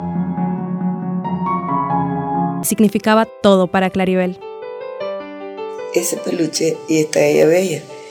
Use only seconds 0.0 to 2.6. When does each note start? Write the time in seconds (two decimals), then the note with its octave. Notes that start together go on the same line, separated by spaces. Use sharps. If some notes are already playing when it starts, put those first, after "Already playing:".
Already playing: F2 G#5
0.15 F#3
0.37 F#3
0.58 F#3
0.81 F#3
1.02 F#3
1.24 F2 A#5
1.46 F3 C#6
1.68 C#3 B5
1.90 F2 G#5
2.12 C#3
2.33 F3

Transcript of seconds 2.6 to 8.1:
significaba todo para Claribel. Ese peluche, y está ella bella,